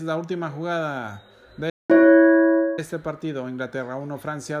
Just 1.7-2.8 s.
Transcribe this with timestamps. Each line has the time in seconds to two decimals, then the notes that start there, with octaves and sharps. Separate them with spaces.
1.90 E4 C#5